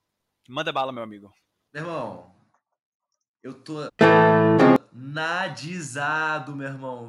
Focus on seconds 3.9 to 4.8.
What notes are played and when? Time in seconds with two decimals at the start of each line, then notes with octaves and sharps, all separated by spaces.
4.01 A2 E3 A3
4.59 C#3 F3 G#3 C4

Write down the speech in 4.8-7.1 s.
nadizado, meu irmão.